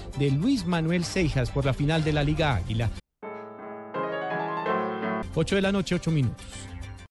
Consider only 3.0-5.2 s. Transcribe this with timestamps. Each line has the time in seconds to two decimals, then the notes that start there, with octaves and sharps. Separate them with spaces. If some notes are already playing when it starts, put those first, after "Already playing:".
3.23 A2 G#3 A4
3.59 A2 G#3
3.94 C#3 E3 G#3 C5
4.03 D#5
4.12 C#5
4.21 F#5
4.30 C#3 E3 G#3 G#5
4.39 A5
4.48 C6
4.57 A5
4.66 A2 F#3 A3 C5
5.02 A2 F#3 A3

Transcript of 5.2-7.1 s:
8 de la noche, 8 minutos.